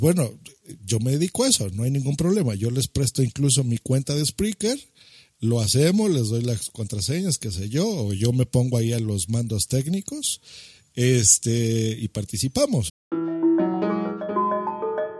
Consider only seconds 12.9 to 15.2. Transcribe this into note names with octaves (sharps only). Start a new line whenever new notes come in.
E3 B4
E5
E4
F#3 D#5
F#5
G#3
G#4
B4
D#5
G#3
F#4
D#5
A5
A4
D#5